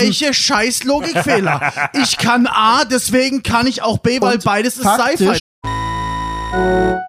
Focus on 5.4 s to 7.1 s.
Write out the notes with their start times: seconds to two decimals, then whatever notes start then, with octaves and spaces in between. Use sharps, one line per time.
5.64 A1 B5 A#6
6.53 A2 F#3 F#5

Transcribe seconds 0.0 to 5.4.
gleiche scheiß Logikfehler. ich kann A, deswegen kann ich auch B, weil Und beides ist faktisch, Sci-Fi.